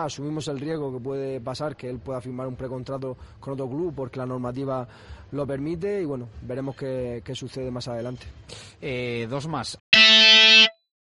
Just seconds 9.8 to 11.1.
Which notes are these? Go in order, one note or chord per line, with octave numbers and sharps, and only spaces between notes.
A4 E5